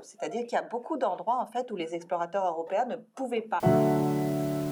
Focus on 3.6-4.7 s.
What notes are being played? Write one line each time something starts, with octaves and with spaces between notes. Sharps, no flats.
D3 F#3 A3 E5 F#5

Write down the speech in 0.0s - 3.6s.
C'est-à-dire qu'il y a beaucoup d'endroits en fait où les explorateurs européens ne pouvaient pas